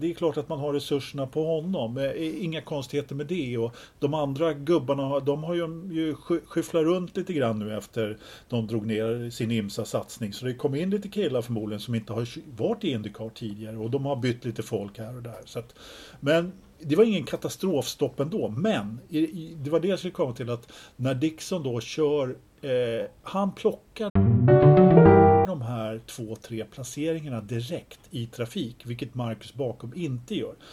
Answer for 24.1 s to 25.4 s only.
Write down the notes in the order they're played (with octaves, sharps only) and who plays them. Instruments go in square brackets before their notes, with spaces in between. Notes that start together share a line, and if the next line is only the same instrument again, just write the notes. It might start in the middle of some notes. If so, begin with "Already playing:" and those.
[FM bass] G2
A#2
B2
[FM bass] C#3 [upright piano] D4 F#4
[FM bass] D3
F#3
E3
[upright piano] A#4
[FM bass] G2 [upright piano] E4 G4